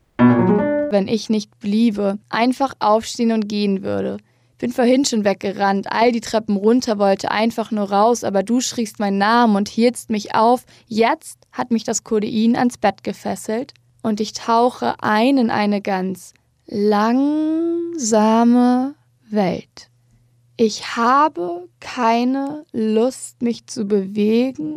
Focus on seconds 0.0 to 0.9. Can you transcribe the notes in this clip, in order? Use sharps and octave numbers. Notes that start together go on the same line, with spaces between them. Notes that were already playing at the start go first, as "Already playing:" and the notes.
B2
A#2
F#3
G#3
D4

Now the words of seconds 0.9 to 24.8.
wenn ich nicht bliebe, einfach aufstehen und gehen würde. Bin vorhin schon weggerannt, all die Treppen runter, wollte einfach nur raus, aber du schriest meinen Namen und hieltst mich auf. Jetzt hat mich das Codein ans Bett gefesselt und ich tauche ein in eine ganz langsame Welt. Ich habe keine Lust, mich zu bewegen